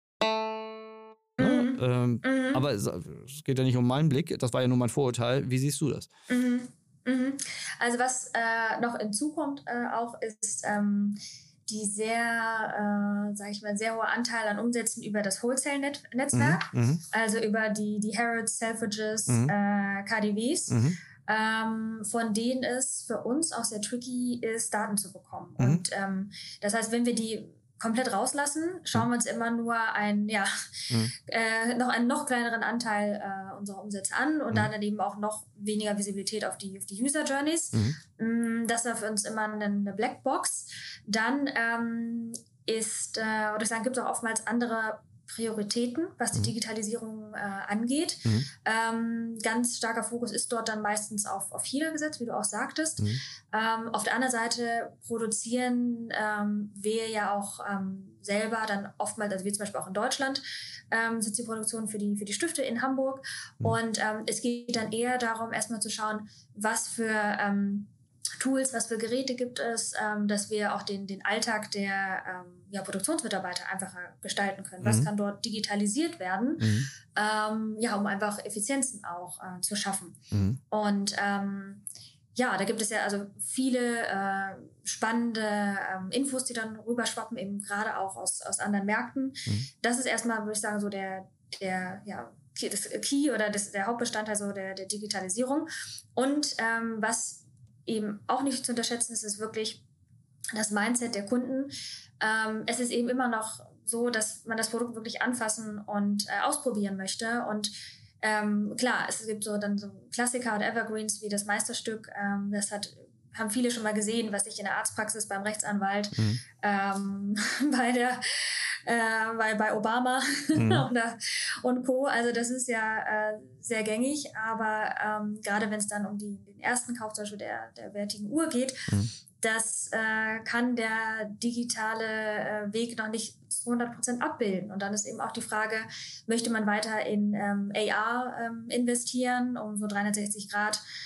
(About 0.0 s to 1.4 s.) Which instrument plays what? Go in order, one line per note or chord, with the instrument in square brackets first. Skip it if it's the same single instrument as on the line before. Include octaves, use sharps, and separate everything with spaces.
[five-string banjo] A3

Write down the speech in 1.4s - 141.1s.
Ne? Mhm. Ähm, mhm. aber es geht ja nicht um meinen Blick. Das war ja nur mein Vorurteil. Wie siehst du das? Mhm. Mhm. Also was äh, noch hinzukommt äh, auch ist ähm, die sehr, äh, sage ich mal, sehr hohe Anteil an Umsätzen über das Wholesale-Netzwerk, mhm, mhm. also über die, die Harrods, Selfridges, mhm. äh, KDWs. Mhm. Ähm, von denen es für uns auch sehr tricky ist, Daten zu bekommen. Mhm. Und ähm, das heißt, wenn wir die komplett rauslassen, schauen wir uns immer nur ein, ja, mhm. äh, noch einen noch kleineren Anteil äh, unserer Umsätze an und mhm. dann eben auch noch weniger Visibilität auf die, auf die User Journeys. Mhm. Das ist für uns immer eine, eine Blackbox. Dann ähm, ist, äh, oder ich sagen, gibt es auch oftmals andere Prioritäten, was die mhm. Digitalisierung äh, angeht. Mhm. Ähm, ganz starker Fokus ist dort dann meistens auf, auf China gesetzt, wie du auch sagtest. Mhm. Ähm, auf der anderen Seite produzieren ähm, wir ja auch ähm, selber dann oftmals, also wir zum Beispiel auch in Deutschland, ähm, sitzt die Produktion für die, für die Stifte in Hamburg. Mhm. Und ähm, es geht dann eher darum, erstmal zu schauen, was für ähm, Tools, was für Geräte gibt es, ähm, dass wir auch den, den Alltag der ähm, ja, Produktionsmitarbeiter einfacher gestalten können. Mhm. Was kann dort digitalisiert werden, mhm. ähm, ja, um einfach Effizienzen auch äh, zu schaffen. Mhm. Und ähm, ja, da gibt es ja also viele äh, spannende ähm, Infos, die dann rüberschwappen, eben gerade auch aus, aus anderen Märkten. Mhm. Das ist erstmal, würde ich sagen, so der, der, ja, das Key oder das, der Hauptbestandteil so der, der Digitalisierung. Und ähm, was eben auch nicht zu unterschätzen ist, ist wirklich das Mindset der Kunden. Ähm, es ist eben immer noch so, dass man das Produkt wirklich anfassen und äh, ausprobieren möchte. Und ähm, klar, es gibt so dann so Klassiker oder Evergreens wie das Meisterstück. Ähm, das hat haben viele schon mal gesehen, was ich in der Arztpraxis beim Rechtsanwalt, mhm. ähm, bei der äh, bei, bei Obama mhm. und Co. Also das ist ja äh, sehr gängig, aber ähm, gerade wenn es dann um die, den ersten Kauf zum Beispiel der, der wertigen Uhr geht, mhm. das äh, kann der digitale äh, Weg noch nicht zu 100 Prozent abbilden. Und dann ist eben auch die Frage, möchte man weiter in ähm, AR ähm, investieren, um so 360 Grad